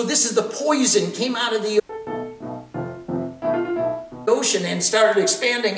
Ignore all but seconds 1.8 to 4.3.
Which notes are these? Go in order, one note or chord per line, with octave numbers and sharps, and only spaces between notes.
A4
B1 B2 A3 A4
B1 B2 A3
F1 F2 C3 F3 A3 F4
F1 F2 C3 F3 A3
B1 B2 A3 E4
F4
F4
B1 B2 A3 E4
B2